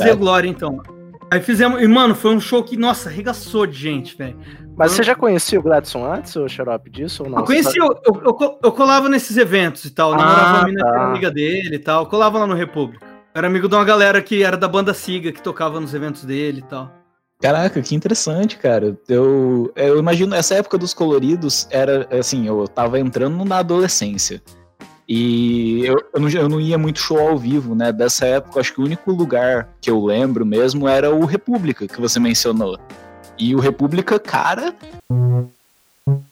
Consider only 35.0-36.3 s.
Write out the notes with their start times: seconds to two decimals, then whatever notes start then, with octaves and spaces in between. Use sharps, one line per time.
35.10 B2
36.07 C#3